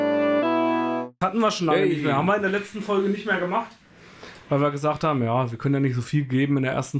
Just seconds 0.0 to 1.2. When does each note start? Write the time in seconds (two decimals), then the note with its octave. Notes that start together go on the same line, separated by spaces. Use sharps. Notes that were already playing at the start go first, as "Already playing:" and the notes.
Already playing: A2 G3 D4
0.41 B2 B3 E4